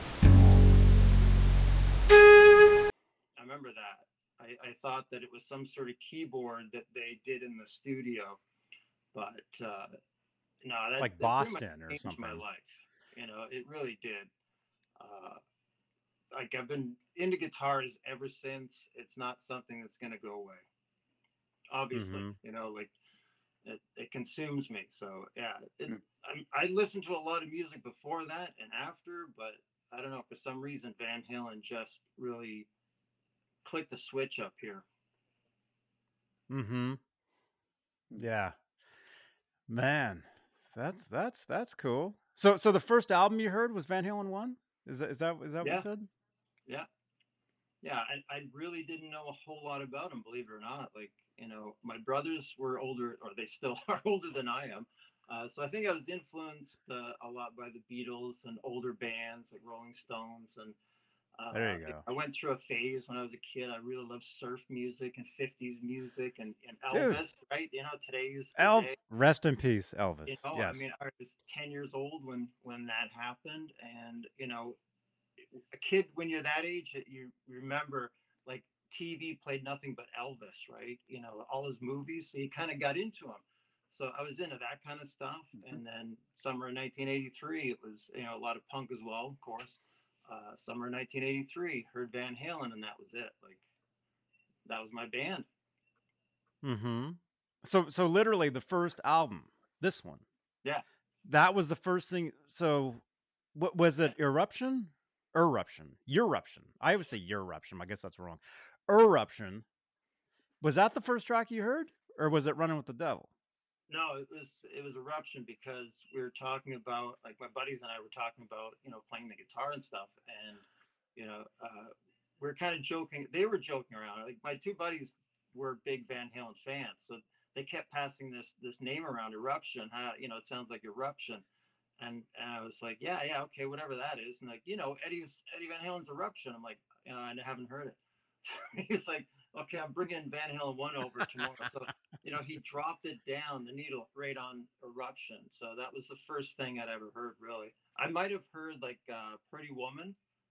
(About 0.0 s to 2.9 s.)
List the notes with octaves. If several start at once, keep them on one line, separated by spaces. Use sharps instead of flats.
F#1 C#4
G#4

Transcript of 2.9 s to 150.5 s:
I remember that. I, I thought that it was some sort of keyboard that they did in the studio, but uh, no, that Like that Boston or changed My life, you know, it really did. Uh, like I've been into guitars ever since. It's not something that's going to go away. Obviously, Mhm. you know, like it, it consumes me. So yeah, it, Mm. I, I listened to a lot of music before that and after, but I don't know for some reason Van Halen just really clicked the switch up here. Mm-hmm. Yeah. Man, that's that's that's cool. So so the first album you heard was Van Halen one? Is that is that is that what Yeah. you said? Yeah. Yeah. I, I really didn't know a whole lot about him, believe it or not. Like, you know, my brothers were older, or they still are older than I am. Uh, so I think I was influenced uh, a lot by the Beatles and older bands like Rolling Stones. And uh, There you go. I went through a phase when I was a kid. I really loved surf music and 50s music and, and Dude. Elvis, right? You know, today's Elf, day. rest in peace, Elvis. You know, yes. I mean, I was 10 years old when when that happened, and you know, a kid when you're that age, that you remember like TV played nothing but Elvis, right? You know, all his movies, so you kind of got into him. So I was into that kind of stuff, Mhm. and then summer of 1983, it was you know a lot of punk as well, of course. Uh, summer of 1983, heard Van Halen, and that was it. Like that was my band. Mm-hmm. So so literally the first album, this one. Yeah. That was the first thing. So what was it? Eruption? Eruption. Eruption. I always say eruption. I guess that's wrong. Eruption. Was that the first track you heard? Or was it Running with the Devil? No, it was it was eruption because we were talking about like my buddies and I were talking about you know playing the guitar and stuff, and you know uh, we are kind of joking. They were joking around. Like my two buddies were big Van Halen fans, so they kept passing this this name around, eruption. Huh? You know, it sounds like eruption, and and I was like, yeah, yeah, okay, whatever that is. And like you know, Eddie's Eddie Van Halen's eruption. I'm like, you know, I haven't heard it. He's like, okay, I'm bringing Van Halen one over tomorrow. So you know, he dropped it down the needle right on eruption. So that was the first thing I'd ever heard, really. I might have heard like uh, Pretty Woman